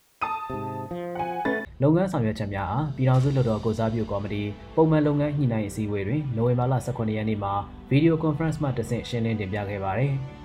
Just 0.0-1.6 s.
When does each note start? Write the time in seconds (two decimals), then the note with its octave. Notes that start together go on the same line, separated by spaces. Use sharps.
0.22 A5 D#6 D#7
0.50 G#2 C3
0.91 F3
1.15 F#5 G#5
1.45 A3 C#4 B4 A6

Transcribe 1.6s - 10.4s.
လုပ်ငန်းဆောင်ရွက်ချက်များအားပြည်ထောင်စုလွှတ်တော်ကိုစားပြုကော်မတီ ပုံမှန်လုပ်ငန်းညှိနှိုင်းအစည်းအဝေးတွင်နိုဝင်ဘာလ18ရက်နေ့မှာ ဗီဒီယိုကွန်ဖရင့်မှတဆင့်ရှင်းလင်းတင်ပြခဲ့ပါတယ်။